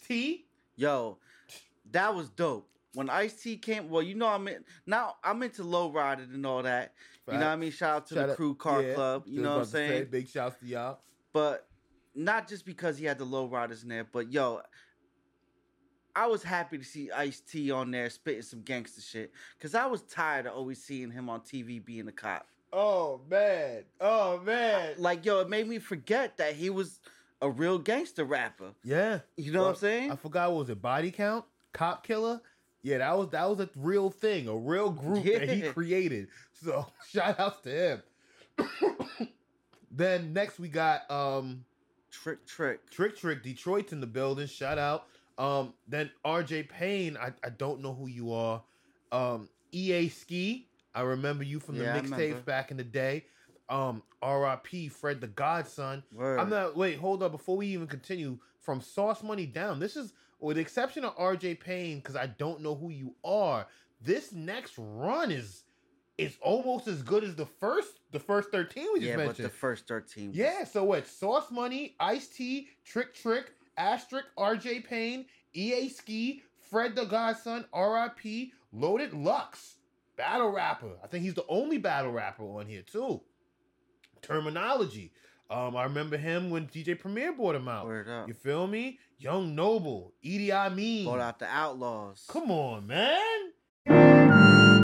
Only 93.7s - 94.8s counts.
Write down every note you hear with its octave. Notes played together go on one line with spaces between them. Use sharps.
A#1 D#3 C4 D4
A2 D3 G3 F6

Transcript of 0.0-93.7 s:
T. Yo, that was dope. When Ice T came, well, you know I'm in now. I'm into low riding and all that. You know what I mean? Shout out to Shout the out- crew car yeah, club. You know what I'm to say, saying? big shouts to y'all. but not just because he had the low riders in there, but yo, I was happy to see Ice T on there spitting some gangster shit because I was tired of always seeing him on TV being a cop. Oh man. Oh man. Like yo, it made me forget that he was a real gangster rapper. Yeah. You know what I'm saying? I forgot what was it? Body count? Cop killer? Yeah, that was that was a real thing, a real group that he created. So shout outs to him. then next we got um Trick, trick. Trick Trick Detroit's in the building. Shout out. Um, then RJ Payne, I, I don't know who you are. Um, EA Ski, I remember you from the Yeah, mixtapes back in the day. Um, R.I.P. Fred the Godson. Word. I'm not. Wait, hold up. Before we even continue, from Sauce Money down, this is with the exception of R.J. Payne, because I don't know who you are. This next run is is almost as good as the first the first thirteen we just Yeah, but mentioned. the first thirteen. was- Yeah, so what? Sauce Money, Ice T, Trick Trick, Asterisk, RJ Payne, EA Ski, Fred the Godson, RIP, Loaded Lux, battle rapper. I think he's the only battle rapper on here too. Terminology. Um, I remember him when DJ Premier brought him out. Word up. You feel me? Young Noble, Edi Amin. Brought out the Outlaws. Come on, man.